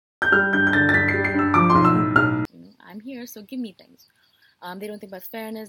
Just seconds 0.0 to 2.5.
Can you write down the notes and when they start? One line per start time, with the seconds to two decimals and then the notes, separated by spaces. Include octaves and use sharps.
0.22 G6
0.32 G3 F6
0.53 G2 G6
0.67 G6
0.73 D3 A6
0.89 A6
0.94 G2 B6
1.08 C7
1.14 G3
1.24 C7
1.34 G2 E6
1.54 F3 D6
1.70 C6
1.75 B1
1.85 E6
1.96 A2
2.16 B1 F6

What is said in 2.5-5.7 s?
You know, I'm here, so give me things. Um, they don't think about fairness.